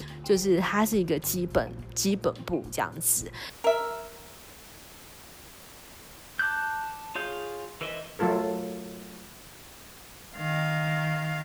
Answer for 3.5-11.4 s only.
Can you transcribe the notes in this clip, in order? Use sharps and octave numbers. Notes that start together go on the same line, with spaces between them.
A#4 E5
A5 D6 F#6 G6
F4 G#4 C#5 F5 G6
E3 A#4 C5 D#5 E5
F#3 A3 F4 A4 A#4
D#3 F5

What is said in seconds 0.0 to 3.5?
就是它是一个基本基本步这样子，